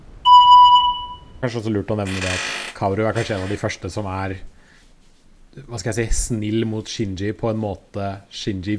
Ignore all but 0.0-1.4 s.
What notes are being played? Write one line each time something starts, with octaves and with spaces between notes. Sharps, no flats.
B5